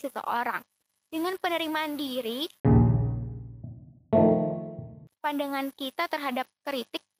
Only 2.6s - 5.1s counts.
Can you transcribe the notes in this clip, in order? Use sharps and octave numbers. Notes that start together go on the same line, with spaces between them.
A#1 D#2 C#3
D#3 F3 A3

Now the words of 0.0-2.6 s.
seseorang. Dengan penerimaan diri,